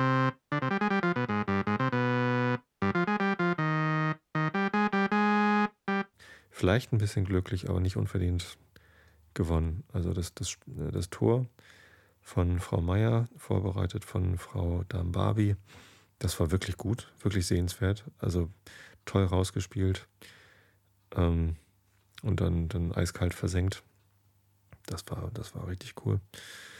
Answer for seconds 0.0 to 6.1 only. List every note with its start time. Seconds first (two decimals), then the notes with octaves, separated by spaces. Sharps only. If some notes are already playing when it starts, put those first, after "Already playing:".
Already playing: C3
0.52 D3
0.62 C3
0.71 G3
0.81 G#3
0.90 G3
1.03 F3
1.16 B2
1.29 G#2
1.48 G2
1.67 G#2
1.80 C3
1.92 B2
2.82 G2
2.95 F3
3.07 G#3
3.20 G3
3.39 F3
3.58 D#3
4.35 D#3
4.54 G3
4.74 G#3
4.93 G3
5.12 G#3
5.88 G3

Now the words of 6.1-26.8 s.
vielleicht ein bisschen glücklich, aber nicht unverdient gewonnen. Also das, das, das Tor von Frau Meier, vorbereitet von Frau Dambabi, das war wirklich gut, wirklich sehenswert. Also toll rausgespielt. Ähm, und dann, dann eiskalt versenkt. Das war, das war richtig cool.